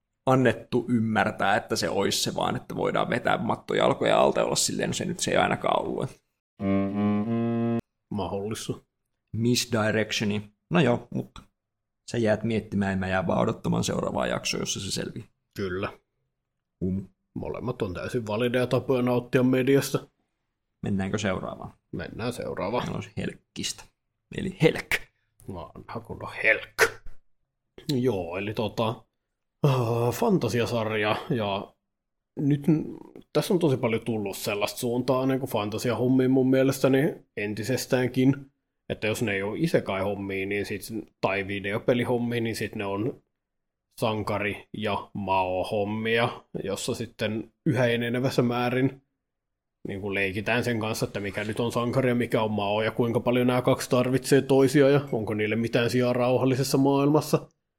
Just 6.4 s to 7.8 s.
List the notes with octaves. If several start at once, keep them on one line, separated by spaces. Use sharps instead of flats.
G2
G#2
A#2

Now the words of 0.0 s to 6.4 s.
annettu ymmärtää, että se olisi se vaan, että voidaan vetää mattojalkoja alta ja olla silleen, no se nyt se ei ainakaan ollut.